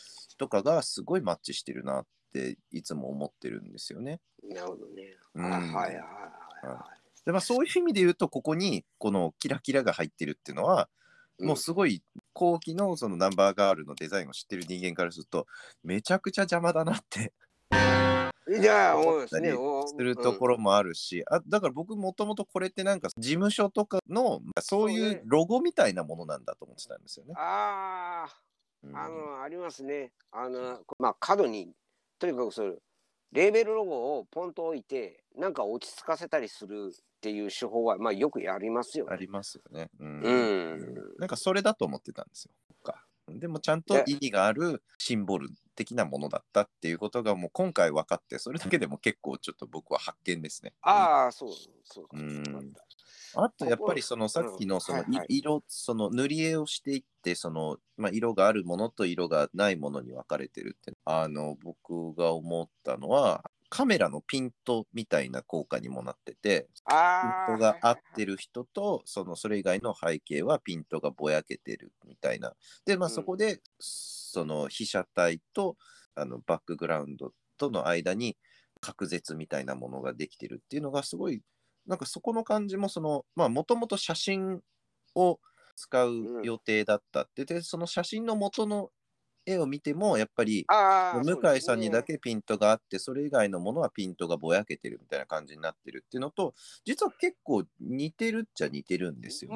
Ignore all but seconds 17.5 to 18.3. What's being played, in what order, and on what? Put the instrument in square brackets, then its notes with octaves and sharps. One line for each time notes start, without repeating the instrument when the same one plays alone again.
[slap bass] G2 [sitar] B2 E3 [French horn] C4 [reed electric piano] A#5 G6 A6